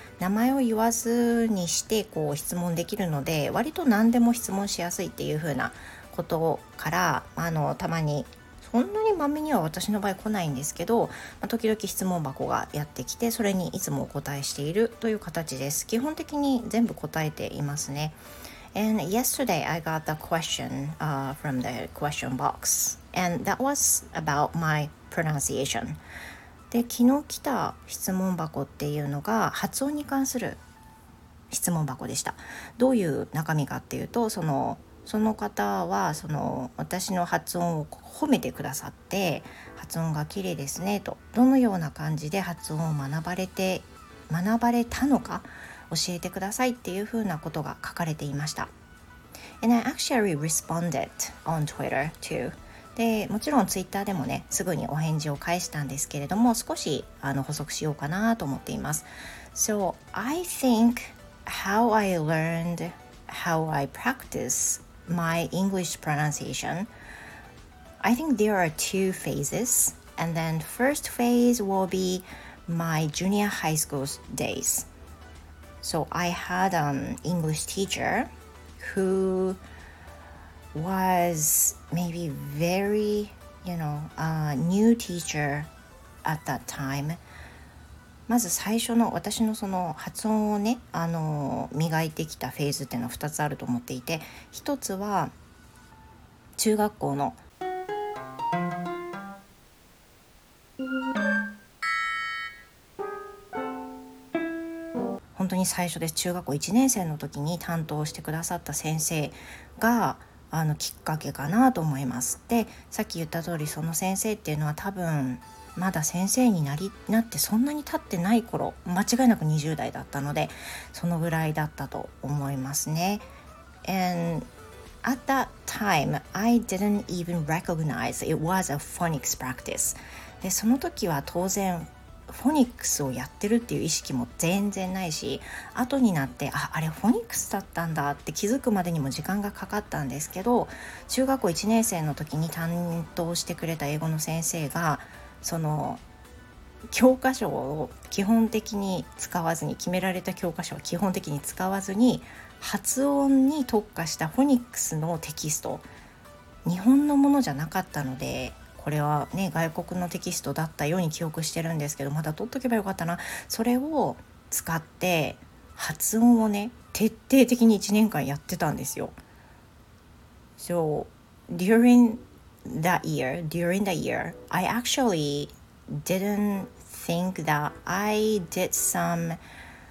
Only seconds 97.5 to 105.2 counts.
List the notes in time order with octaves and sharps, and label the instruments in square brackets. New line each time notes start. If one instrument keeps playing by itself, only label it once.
[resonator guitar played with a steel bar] F#4
G#4
C3
A#5
F3
F3
F4
G3
[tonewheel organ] C4 F6
[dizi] A#5
[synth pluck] G#3 D6 [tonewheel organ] C#5 D5 A5 [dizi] G6
[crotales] E6 G#6 A#6 B6 C#7
[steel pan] G4 G#4
C4 A4 F#5
[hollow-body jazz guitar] E4
[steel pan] G3 A#3 B3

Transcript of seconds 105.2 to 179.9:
本当に最初です中学校1年生の時に担当してくださった先生 があのきっかけかなと思います。でさっき言った通りその先生っていうのは多分 まだ先生になりなってそんなに経ってない頃間違いなく20代だったので そのぐらいだったと思いますね。And at that time I didn't even recognize it was a phonics practice でその時は当然フォニックスをやってるっていう意識も全然ないし後になってああれフォニックスだったんだって気づくまでにも時間がかかったんですけど 中学校1年生の時に担当してくれた英語の先生が その教科書を基本的に使わずに決められた教科書は基本的に使わずに発音に特化したフォニックスのテキスト日本のものじゃなかったのでこれはね外国のテキストだったように記憶してるんですけどまだ取っとけばよかったなそれを使って 発音をね徹底的に1年間やってたんですよ。So during that year, during the year, I actually didn't think that I did some,